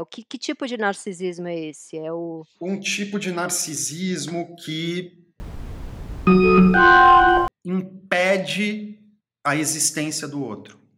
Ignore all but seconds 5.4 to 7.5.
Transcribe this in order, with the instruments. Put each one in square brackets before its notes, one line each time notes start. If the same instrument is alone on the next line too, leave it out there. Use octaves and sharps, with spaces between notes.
[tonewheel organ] F#3 D#6
[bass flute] A4
[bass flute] F4 [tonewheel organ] F#5 G5
[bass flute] F4